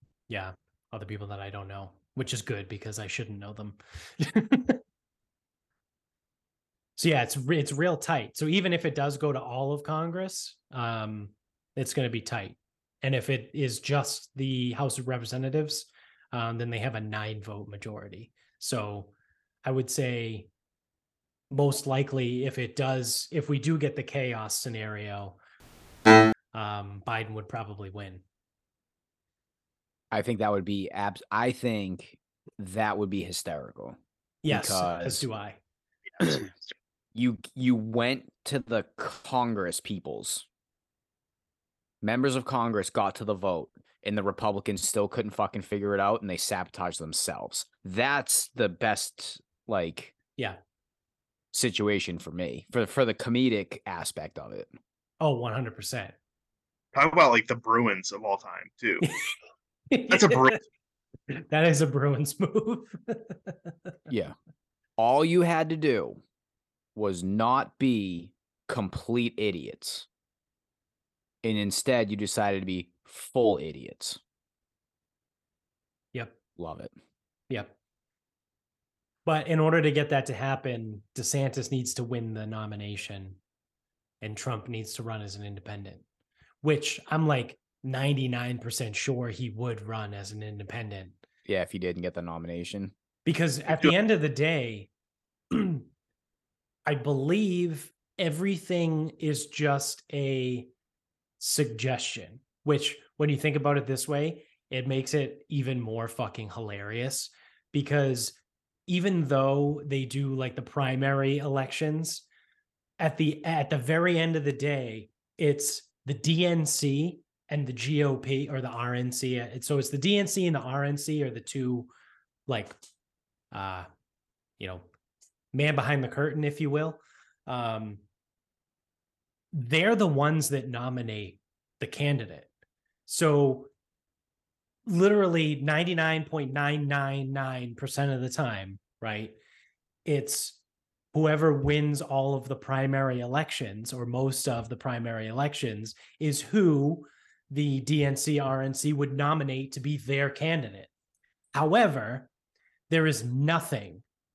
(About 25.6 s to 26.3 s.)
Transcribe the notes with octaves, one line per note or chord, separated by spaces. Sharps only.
A2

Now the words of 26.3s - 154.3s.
um, Biden would probably win. I think that would be abs. I think that would be hysterical. Yes, as do I. You you went to the Congress peoples. Members of Congress got to the vote, and the Republicans still couldn't fucking figure it out, and they sabotaged themselves. That's the best like Yeah. situation for me for for the comedic aspect of it. Oh, 100%. Talk about like the Bruins of all time, too. That's a Bruin. that is a Bruins move. Yeah. All you had to do was not be complete idiots. And instead, you decided to be full idiots. yep. Love it. Yep. But in order to get that to happen, DeSantis needs to win the nomination and Trump needs to run as an independent, which I'm like 99% sure he would run as an independent. Yeah, if he didn't get the nomination. because at the end of the day i believe everything is just a suggestion which when you think about it this way it makes it even more fucking hilarious because even though they do like the primary elections at the at the very end of the day it's the DNC and the GOP or the RNC so it's the DNC and the RNC are the two like uh you know man behind the curtain if you will. Um they're the ones that nominate the candidate. So literally 99.999% of the time right it's whoever wins all of the primary elections or most of the primary elections is who the DNC RNC would nominate to be their candidate. However there is nothing